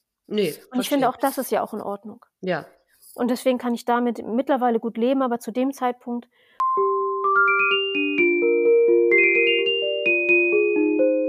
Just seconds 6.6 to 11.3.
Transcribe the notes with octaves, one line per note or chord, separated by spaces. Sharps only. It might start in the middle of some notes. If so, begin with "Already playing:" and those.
Already playing: C6
G4
G4
G4 D6
F6
G4 D7
D#7
G4 F7
D4 D#7
F4 D7
A#4
A#4
F4
G4 C7
D#7
D7
A#4 D#7
F7
G4
F7
D5
F4 D#7
F4 D#7
G#4
D#4
C5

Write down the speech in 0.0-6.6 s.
Nee. Und ich finde auch, das ist ja auch in Ordnung. Ja. Und deswegen kann ich damit mittlerweile gut leben, aber zu dem Zeitpunkt